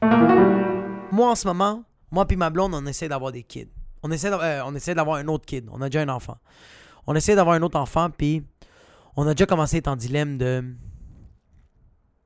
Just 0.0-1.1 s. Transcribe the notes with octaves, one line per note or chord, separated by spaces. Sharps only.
A3
A#3
E3
F#4
G3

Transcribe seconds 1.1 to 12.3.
moi en ce moment, moi et ma blonde, on essaie d'avoir des kids. On essaie, euh, d'avoir un autre kid. On a déjà un enfant. On essaie d'avoir un autre enfant, puis on a déjà commencé à être en dilemme de